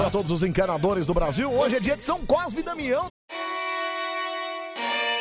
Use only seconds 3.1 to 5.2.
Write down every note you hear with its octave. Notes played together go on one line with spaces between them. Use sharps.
E4 F#4
A#3 D5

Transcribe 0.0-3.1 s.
pra todos os encanadores do Brasil. Hoje é dia de São Cosme e Damião